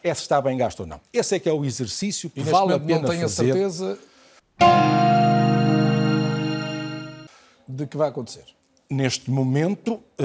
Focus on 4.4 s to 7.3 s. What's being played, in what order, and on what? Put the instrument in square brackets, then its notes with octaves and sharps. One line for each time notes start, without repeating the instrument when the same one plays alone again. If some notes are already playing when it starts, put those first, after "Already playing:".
[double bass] C3 D#3 [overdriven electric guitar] G#3 F#5 [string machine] D#4 F6 [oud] F4